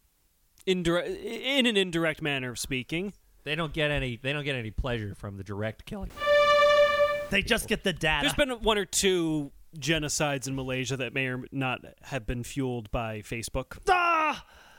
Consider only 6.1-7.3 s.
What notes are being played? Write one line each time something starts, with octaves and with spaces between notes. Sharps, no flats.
D5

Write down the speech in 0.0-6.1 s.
Indire- in an indirect manner of speaking. They don't get any they don't get any pleasure from the direct killing.